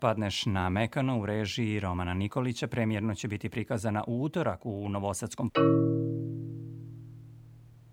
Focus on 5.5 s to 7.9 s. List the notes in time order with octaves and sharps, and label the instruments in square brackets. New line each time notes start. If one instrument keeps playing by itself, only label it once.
[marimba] A#2 D#3 C#4 E4 A#4 C#5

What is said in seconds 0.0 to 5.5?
padneš na Mekano u režiji Romana Nikolića premijerno će biti prikazana u utorak u Novosadskom